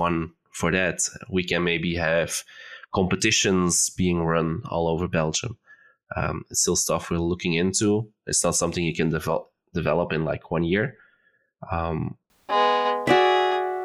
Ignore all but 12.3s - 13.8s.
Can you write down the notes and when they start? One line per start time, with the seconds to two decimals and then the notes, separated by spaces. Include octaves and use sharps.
12.49 G#3 B3
13.07 F#4 G#4 D5 E5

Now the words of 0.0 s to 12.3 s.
one for that. We can maybe have competitions being run all over belgium Um, it's still stuff we're looking into. It's not something you can develop develop in like one year. Um,